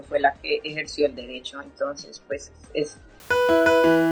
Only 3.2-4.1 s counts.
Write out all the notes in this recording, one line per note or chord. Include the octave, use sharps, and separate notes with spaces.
B4
E4
B4
E3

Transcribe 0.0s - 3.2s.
fue la que ejerció el derecho. Entonces, pues es,